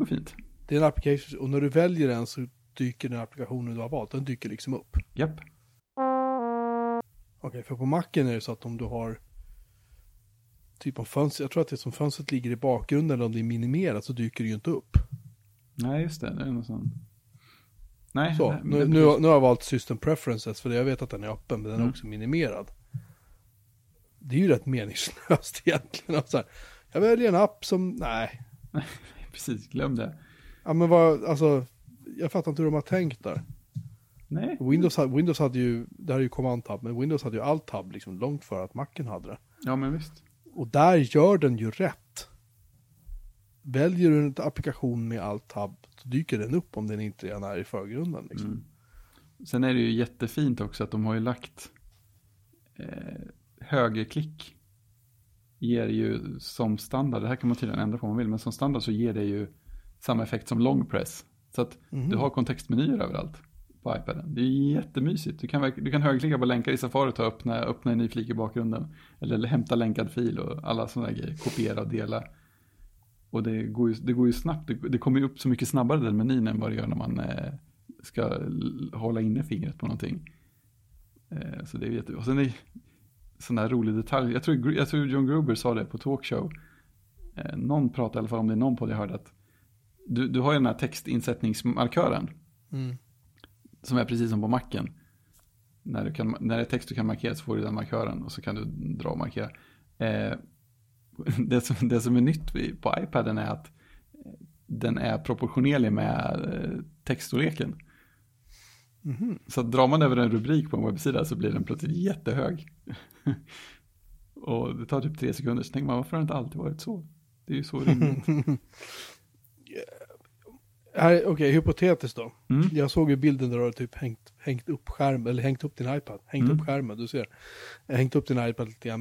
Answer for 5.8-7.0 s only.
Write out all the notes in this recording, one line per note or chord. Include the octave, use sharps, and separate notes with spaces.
C4
A#3